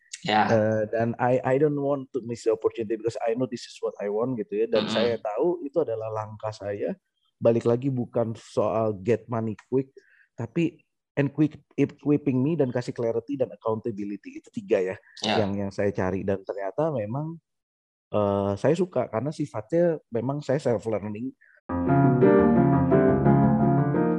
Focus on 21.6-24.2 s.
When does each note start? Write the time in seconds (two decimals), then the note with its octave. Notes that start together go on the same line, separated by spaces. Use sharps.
21.69 F2
21.87 C#3 F3
22.04 B2
22.21 G3 A#3 D4
22.38 D#2
22.56 C#3 F3
22.73 F2
22.91 D3 G3 C4 E4
23.08 C#2
23.25 C#3 F3 G#3
23.42 D2
23.59 C#3 F3
23.77 D3
23.94 F3 A#3 D#4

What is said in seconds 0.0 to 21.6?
yeah. Ya. uh, dan I I don't want to miss the opportunity because I know this is what I want gitu ya dan mm -hmm. saya tahu itu adalah langkah saya balik lagi bukan soal get money quick tapi and quick equipping me dan kasih clarity dan accountability itu tiga ya yeah. yang yang saya cari dan ternyata memang uh, saya suka karena sifatnya memang saya self learning